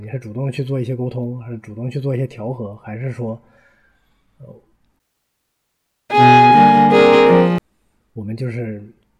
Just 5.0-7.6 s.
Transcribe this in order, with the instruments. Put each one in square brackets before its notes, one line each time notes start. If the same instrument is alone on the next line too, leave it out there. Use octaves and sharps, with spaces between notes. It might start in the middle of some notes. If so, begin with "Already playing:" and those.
[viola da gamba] B2 G#4 [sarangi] G#5
[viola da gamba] D3 G3 A#3
[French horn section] C4 A#4 [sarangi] D4 [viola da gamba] G#4
[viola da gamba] F3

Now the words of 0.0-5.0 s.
你是主动去做一些沟通，还是主动去做一些调和，还是说，呃，